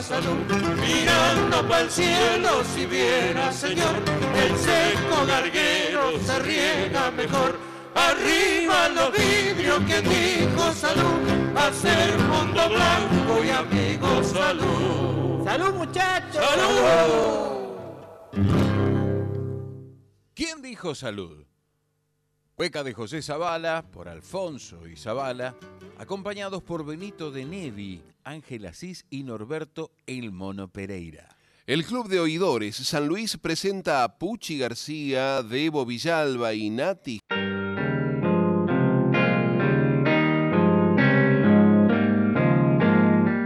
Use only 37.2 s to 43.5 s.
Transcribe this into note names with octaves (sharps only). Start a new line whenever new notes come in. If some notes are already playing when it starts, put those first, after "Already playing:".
G2 G3 A#4
D#2 C#3 G3
G2 F3 G#3
C#2 C3 F3
C2 A#2 F3 G#3 F4
D#2 C#3 G3
D#2 D#3 G3 D#4
G2 F3 G#3
C#2 C3 G3 C#4
G#2 F3 G#3
G#2 G3 A#3
D#2 C#3 F3 G#3
G#2 F3 G#3 A#3
G3